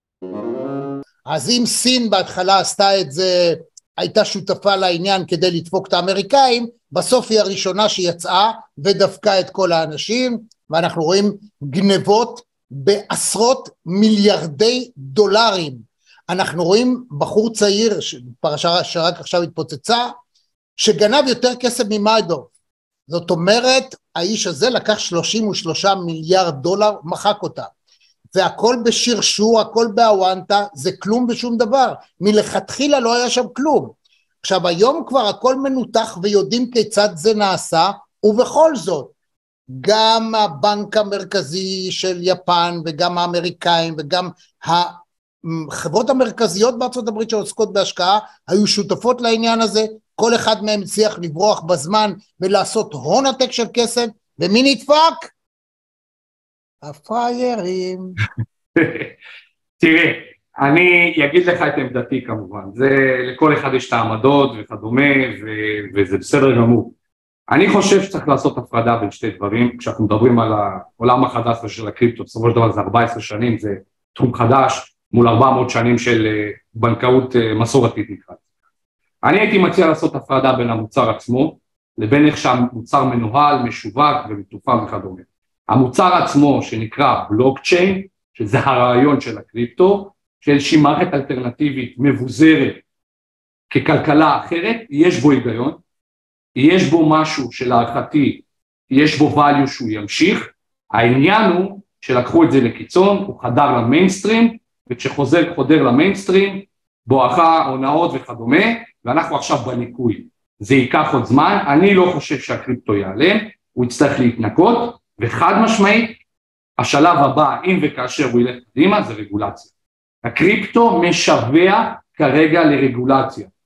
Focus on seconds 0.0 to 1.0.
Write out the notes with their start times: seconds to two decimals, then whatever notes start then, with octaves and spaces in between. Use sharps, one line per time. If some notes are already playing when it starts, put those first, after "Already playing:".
0.22 F#2
0.32 G#2
0.42 A#2
0.53 C3
0.64 C#3
0.81 C#3